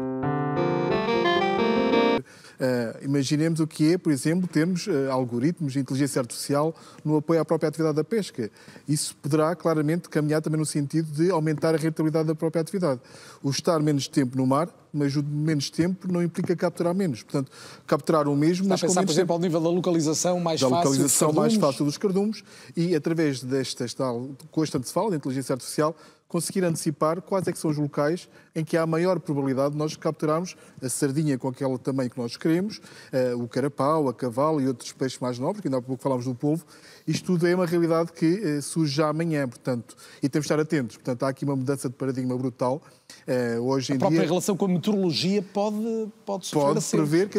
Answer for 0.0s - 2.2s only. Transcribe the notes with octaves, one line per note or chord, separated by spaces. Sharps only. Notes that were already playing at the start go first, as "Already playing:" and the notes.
Already playing: C3
D3
F3 A#3
G3 A3
A#3
F3
F4
G3
G4
A3 A#3
C4
A#3 D4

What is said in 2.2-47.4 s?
Uh, imaginemos o que é, por exemplo, termos uh, algoritmos de inteligência artificial no apoio à própria atividade da pesca. Isso poderá claramente caminhar também no sentido de aumentar a rentabilidade da própria atividade. O estar menos tempo no mar mas o menos tempo não implica capturar menos. Portanto, capturar o mesmo, Está mas a pensar, por exemplo, ao nível da localização mais da fácil localização mais fácil dos cardumes e através desta, tal, constante se fala, da inteligência artificial, conseguir antecipar quais é que são os locais em que há maior probabilidade de nós capturarmos a sardinha com aquele tamanho que nós queremos, uh, o carapau, a cavalo e outros peixes mais nobres, que ainda há pouco falámos do polvo. Isto tudo é uma realidade que uh, surge já amanhã, portanto, e temos de estar atentos. Portanto, há aqui uma mudança de paradigma brutal. Uh, hoje em a própria dia, relação com a meteorologia pode, pode Pode prever, quer